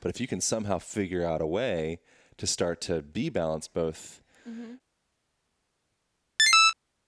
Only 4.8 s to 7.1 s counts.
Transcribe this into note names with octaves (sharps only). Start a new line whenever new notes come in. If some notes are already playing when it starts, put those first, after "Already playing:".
A6
C7
E6